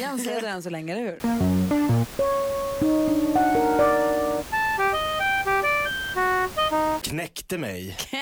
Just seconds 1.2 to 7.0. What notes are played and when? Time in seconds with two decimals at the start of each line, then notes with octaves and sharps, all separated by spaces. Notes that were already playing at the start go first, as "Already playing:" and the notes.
1.24 A#3
1.40 F#2
1.71 D4
1.89 A#2
2.19 C#5
2.82 D#4
3.08 D4
3.36 F#5
3.55 A#4
3.79 D5
4.53 A5
4.78 G4
4.93 D#5
5.20 G5
5.46 G4
5.63 D5
5.85 G6
6.16 F#4
6.57 D#5
6.71 D#4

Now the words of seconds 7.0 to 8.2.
Knäckte mig.